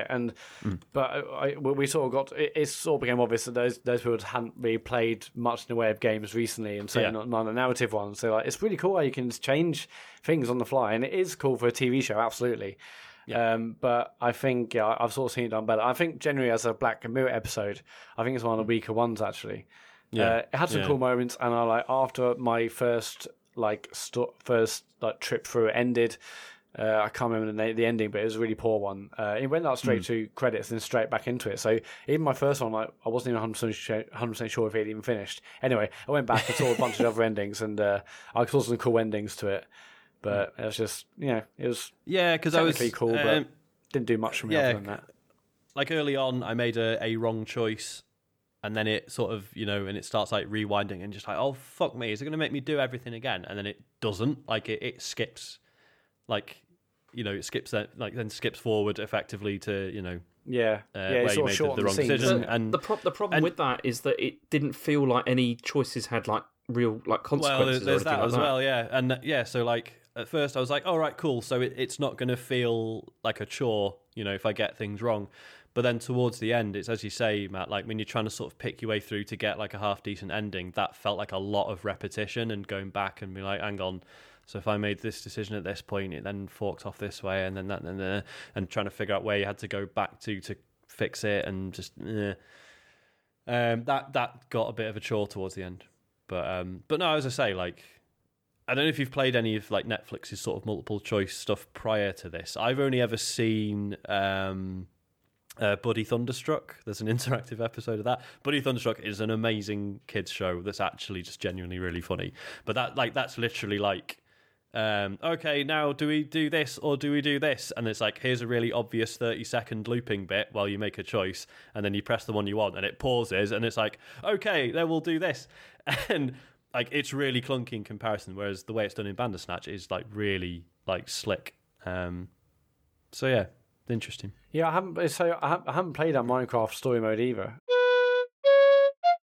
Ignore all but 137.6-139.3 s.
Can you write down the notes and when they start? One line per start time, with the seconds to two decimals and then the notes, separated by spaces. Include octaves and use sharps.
137.68 B4
138.44 C#5
139.03 F5